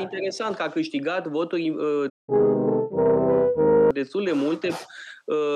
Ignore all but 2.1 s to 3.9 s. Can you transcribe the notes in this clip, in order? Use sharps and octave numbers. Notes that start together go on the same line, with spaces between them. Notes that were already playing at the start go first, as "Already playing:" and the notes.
C3 D#3 G#3 B3 G#4
A4
E2 C3 E3 G3 A#4
B4
D#2 D#3 G#3 C4 A#4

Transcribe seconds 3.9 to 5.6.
destul de multe uh,